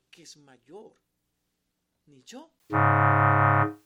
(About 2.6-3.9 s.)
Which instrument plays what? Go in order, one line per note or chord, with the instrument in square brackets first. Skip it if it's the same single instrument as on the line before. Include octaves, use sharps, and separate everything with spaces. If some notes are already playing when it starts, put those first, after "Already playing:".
[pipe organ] G#2 C#3